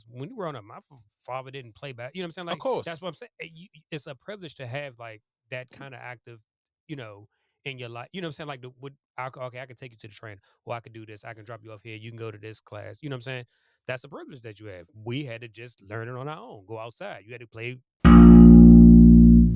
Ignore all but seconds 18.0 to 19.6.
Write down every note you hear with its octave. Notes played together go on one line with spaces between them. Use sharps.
A#1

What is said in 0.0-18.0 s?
When you were growing up, my father didn't play back. You know what I'm saying? Like, of course That's what I'm saying. It's a privilege to have like that mm. kind of active, you know, in your life. You know what I'm saying? Like, the, would I, c- okay, I can take you to the train, or oh, I can do this. I can drop you off here. You can go to this class. You know what I'm saying? That's a privilege that you have. We had to just learn it on our own. Go outside. You had to play